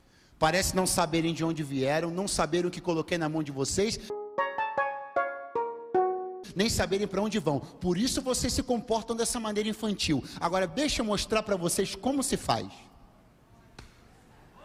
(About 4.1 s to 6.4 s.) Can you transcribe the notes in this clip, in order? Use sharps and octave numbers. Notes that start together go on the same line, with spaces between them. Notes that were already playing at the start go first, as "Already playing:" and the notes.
Already playing: G#4
C#5 A#5
A5
C#5 G#5
C#5 F5
A#4
F#4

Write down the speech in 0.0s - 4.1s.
Parece não saberem de onde vieram, não saberem o que coloquei na mão de vocês,